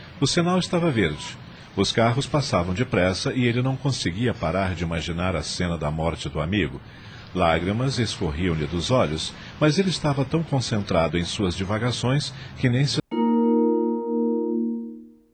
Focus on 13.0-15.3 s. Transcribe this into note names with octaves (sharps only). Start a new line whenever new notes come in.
A#3 D#4 F4 A#4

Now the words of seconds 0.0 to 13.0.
O sinal estava verde. Os carros passavam depressa e ele não conseguia parar de imaginar a cena da morte do amigo. Lágrimas escorriam-lhe dos olhos, mas ele estava tão concentrado em suas divagações que nem se